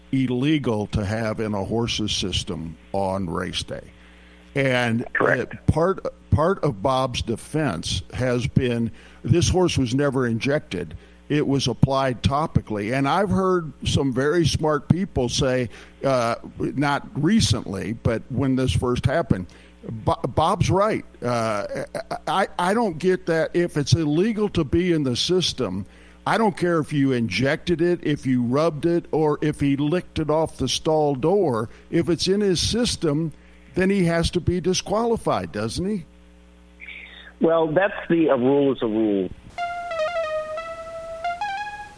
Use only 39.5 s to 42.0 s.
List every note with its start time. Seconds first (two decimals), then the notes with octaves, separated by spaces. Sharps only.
39.58 F5
39.91 E5
39.99 D#5
40.08 F5
40.16 E5
40.23 D#5
40.57 E5
41.24 F5
41.41 G#5
41.49 G5
41.57 G#5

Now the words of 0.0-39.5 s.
illegal to have in a horse's system on race day, and part part of Bob's defense has been this horse was never injected it was applied topically. And I've heard some very smart people say, uh, not recently, but when this first happened, Bob's right. Uh, I, I don't get that. If it's illegal to be in the system, I don't care if you injected it, if you rubbed it, or if he licked it off the stall door. If it's in his system, then he has to be disqualified, doesn't he? Well, that's the a rule is a rule